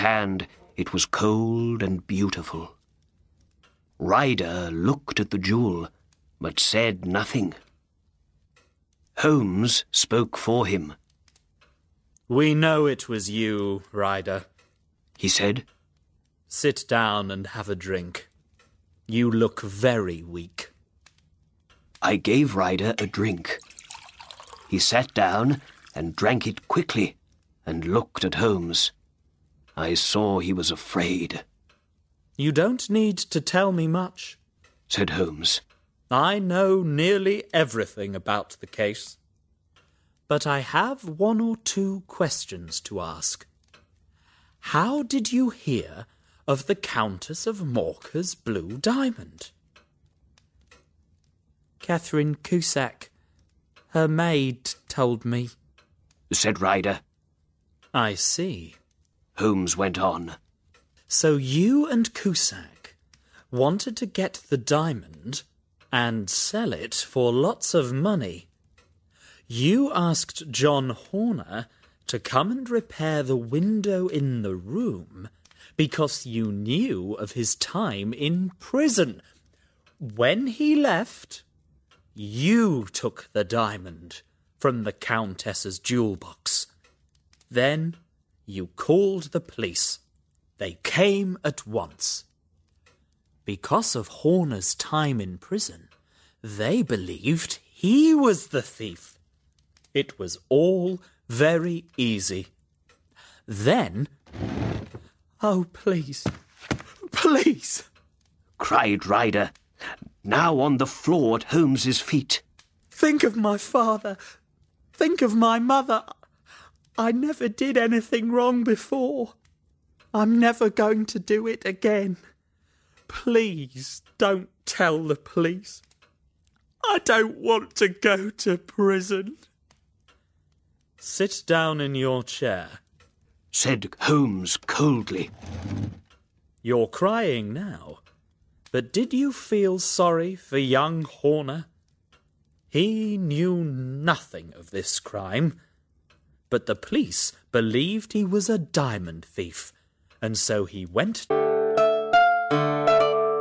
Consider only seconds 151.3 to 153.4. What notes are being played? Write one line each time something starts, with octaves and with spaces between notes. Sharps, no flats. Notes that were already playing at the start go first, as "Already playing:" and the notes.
Already playing: D3 A3 G4
E5
F5
D3 A3
E5
D5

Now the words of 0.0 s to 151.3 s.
hand, it was cold and beautiful. Ryder looked at the jewel, but said nothing. Holmes spoke for him. We know it was you, Ryder. He said, Sit down and have a drink. You look very weak. I gave Ryder a drink. He sat down and drank it quickly and looked at Holmes. I saw he was afraid, You don't need to tell me much. said Holmes. I know nearly everything about the case. But I have one or two questions to ask. How did you hear of the Countess of Morcar's blue diamond? Catherine Cusack. Her maid told me. said Ryder. I see. Holmes went on. So you and Cusack wanted to get the diamond and sell it for lots of money. You asked John Horner to come and repair the window in the room because you knew of his time in prison. When he left, you took the diamond from the Countess's jewel box. Then you called the police. They came at once. Because of Horner's time in prison, they believed he was the thief. It was all very easy. Then, Oh, please, please. cried Ryder, now on the floor at Holmes's feet. Think of my father. Think of my mother. I never did anything wrong before. I'm never going to do it again. Please don't tell the police. I don't want to go to prison. sit down in your chair. said Holmes coldly. You're crying now. But did you feel sorry for young Horner? He knew nothing of this crime. But the police believed he was a diamond thief, and so he went